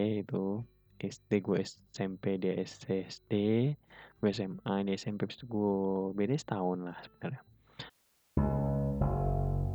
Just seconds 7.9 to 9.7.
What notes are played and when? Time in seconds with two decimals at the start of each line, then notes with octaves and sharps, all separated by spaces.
8.37 C#2
9.01 F#1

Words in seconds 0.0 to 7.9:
itu. SD gue SMP dia SD SD gue SMA di SMP itu gue beda setahun lah sebenarnya